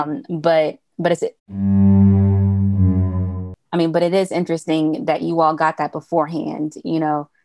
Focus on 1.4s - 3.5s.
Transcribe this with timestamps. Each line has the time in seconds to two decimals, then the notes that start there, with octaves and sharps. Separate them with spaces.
1.50 G2
2.72 F#2